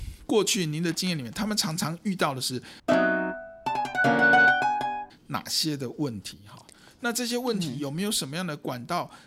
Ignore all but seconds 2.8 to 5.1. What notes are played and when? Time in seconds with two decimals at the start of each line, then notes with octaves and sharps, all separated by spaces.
2.88 F#3 A3 C4 D#4 E5
3.66 A5
3.75 G#5
3.85 G5
3.95 F#5
4.04 D3 F3 A#3 C#4 F5
4.19 F#5
4.33 F#5
4.48 G5
4.62 G#5
4.81 G#5